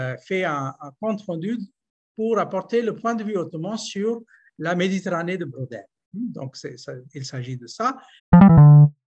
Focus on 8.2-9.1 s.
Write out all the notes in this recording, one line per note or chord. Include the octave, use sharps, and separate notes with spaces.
F3
G3
E3
D3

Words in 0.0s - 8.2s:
fait un, compte rendu pour apporter le point de vue ottoman sur la Méditerranée de Brodel. Hmm? Donc, il s'agit de ça.